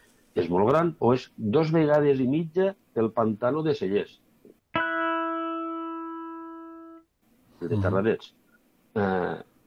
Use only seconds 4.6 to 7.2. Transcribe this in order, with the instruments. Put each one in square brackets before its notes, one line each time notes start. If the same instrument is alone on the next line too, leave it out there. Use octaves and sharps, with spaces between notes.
[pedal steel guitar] E4 B5 F#6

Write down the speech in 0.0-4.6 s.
és molt gran, o és dos vegades i mitja el pantano de Cellers,